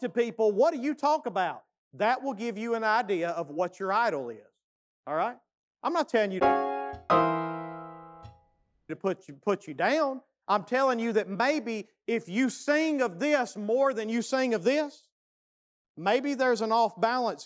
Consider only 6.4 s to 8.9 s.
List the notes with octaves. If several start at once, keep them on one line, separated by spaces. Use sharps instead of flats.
C#4 F#4 G#4 C#5 F5 G#5
E3 A#4 C5 E5 F5 D#6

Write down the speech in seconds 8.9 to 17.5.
to put you, put you down. I'm telling you that maybe if you sing of this more than you sing of this, maybe there's an off balance